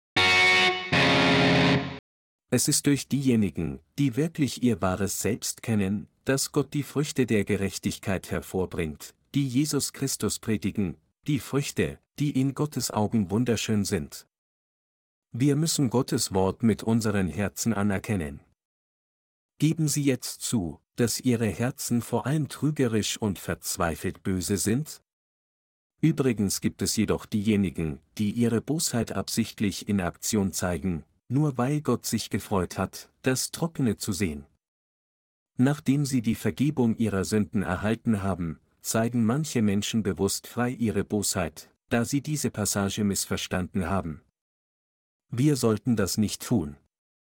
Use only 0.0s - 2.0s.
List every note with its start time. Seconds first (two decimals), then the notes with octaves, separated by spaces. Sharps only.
0.17 F#4 A#4
0.93 F2 C#3